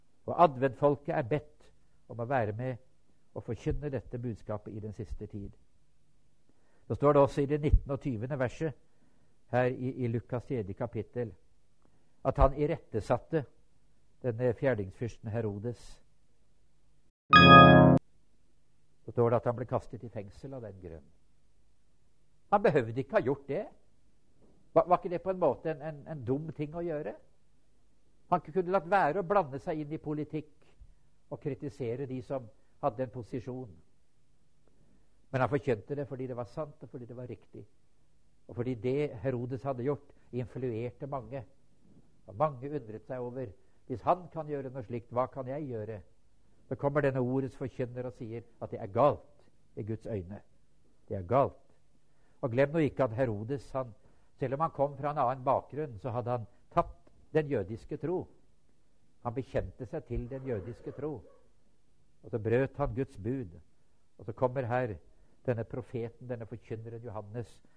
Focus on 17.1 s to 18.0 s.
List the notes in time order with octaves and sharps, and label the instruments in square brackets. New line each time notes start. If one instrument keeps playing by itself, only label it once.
[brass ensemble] F2 G#2 C#3 [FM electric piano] D#6 G#6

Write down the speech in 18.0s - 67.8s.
Så står det at han ble kastet i fengsel av den grunn. Han behøvde ikke ha gjort det. Var, var ikke det på en måte en, en, en, dum ting å gjøre? Han kunne latt være å blande seg inn i politikk og kritisere de som hadde en posisjon. Men han forkjønte det fordi det var sant, og fordi det var riktig. Og fordi det Herodes hadde gjort, influerte mange. Og mange undret seg over hvis han kan gjøre noe slikt, hva kan jeg gjøre? Så kommer denne ordets forkynner og sier at det er galt i Guds øyne. Det er galt. Og glem nå ikke at Herodes, han, selv om han kom fra en annen bakgrunn, så hadde han tatt den jødiske tro. Han bekjente seg til den jødiske tro. Og så brøt han Guds bud. Og så kommer her denne profeten, denne forkynneren Johannes,